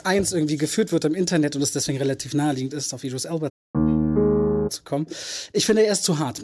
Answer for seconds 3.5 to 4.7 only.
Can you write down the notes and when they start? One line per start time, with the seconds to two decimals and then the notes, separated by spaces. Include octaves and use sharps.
3.75 D#2
4.16 G#3